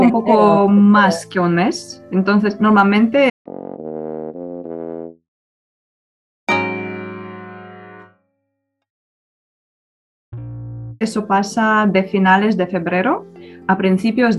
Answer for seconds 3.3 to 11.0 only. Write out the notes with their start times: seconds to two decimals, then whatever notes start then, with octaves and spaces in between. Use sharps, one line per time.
3.46 F#1
3.79 D#2
4.34 F2
4.64 E2
6.49 G#2 F#3 C#4 D#5 A#5 D7
10.33 A#2 D4